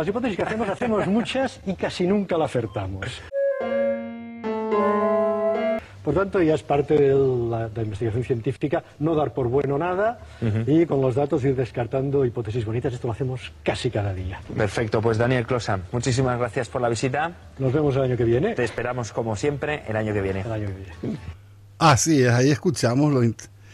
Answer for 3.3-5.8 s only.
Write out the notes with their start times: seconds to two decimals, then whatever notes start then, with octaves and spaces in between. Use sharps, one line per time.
3.32 C#5
3.51 C5
3.60 A#3
3.70 C#5
4.44 A3
4.71 G#3
4.79 D5
4.89 D#5
4.99 E5
5.54 A#3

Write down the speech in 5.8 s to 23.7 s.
Por tanto, ya es parte de la, de la investigación científica no dar por bueno nada y con los datos ir descartando hipótesis bonitas. Esto lo hacemos casi cada día. Perfecto, pues Daniel Closa, muchísimas gracias por la visita. Nos vemos el año que viene. Te esperamos, como siempre, el año que viene. El año que viene. Así es, ahí escuchamos lo int-